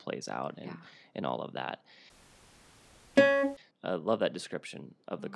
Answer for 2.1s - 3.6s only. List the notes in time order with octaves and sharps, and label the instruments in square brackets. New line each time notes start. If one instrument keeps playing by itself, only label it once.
[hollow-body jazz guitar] C#4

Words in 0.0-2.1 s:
plays out and, Yeah. and all of that